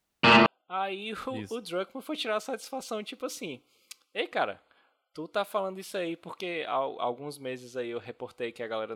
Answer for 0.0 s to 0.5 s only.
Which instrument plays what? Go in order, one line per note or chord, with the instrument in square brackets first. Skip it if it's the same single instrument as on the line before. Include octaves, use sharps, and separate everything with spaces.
[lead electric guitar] A#2 [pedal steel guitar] A3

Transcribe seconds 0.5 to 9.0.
Aí o, Isso. o Druckmann foi tirar a satisfação, tipo assim, ei cara, tu tá falando isso aí porque há alguns meses aí eu reportei que a galera